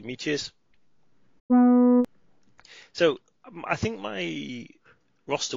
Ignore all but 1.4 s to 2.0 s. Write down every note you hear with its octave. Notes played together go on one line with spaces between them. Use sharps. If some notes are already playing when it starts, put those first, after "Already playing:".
B3